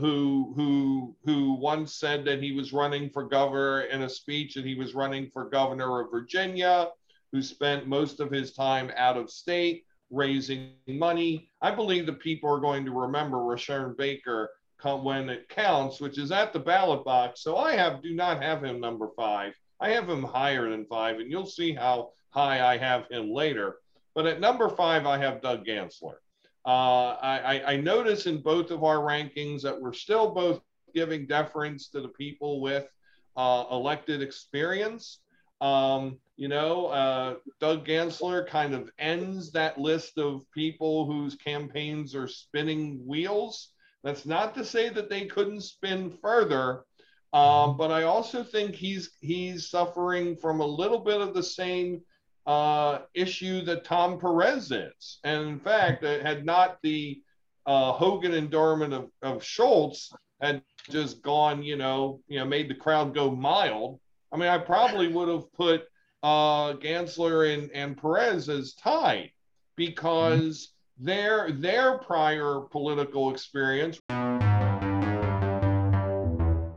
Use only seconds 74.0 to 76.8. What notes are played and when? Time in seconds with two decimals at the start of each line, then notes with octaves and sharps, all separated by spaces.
74.09 B2
74.41 G#2
74.61 G2
74.82 G2
75.02 G#2
75.22 G2
75.42 G2
75.62 G2
75.93 G2
76.23 E2
76.39 E2